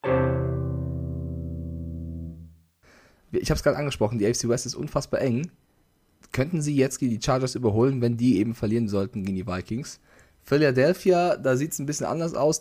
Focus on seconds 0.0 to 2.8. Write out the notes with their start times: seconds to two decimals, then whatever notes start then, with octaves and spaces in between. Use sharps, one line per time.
0.04 E2 C3 G4 C5 C#5 A5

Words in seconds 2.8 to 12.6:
ich habe es gerade angesprochen, die AFC West ist unfassbar eng. Könnten sie jetzt die Chargers überholen, wenn die eben verlieren sollten gegen die Vikings? Philadelphia, da sieht es ein bisschen anders aus.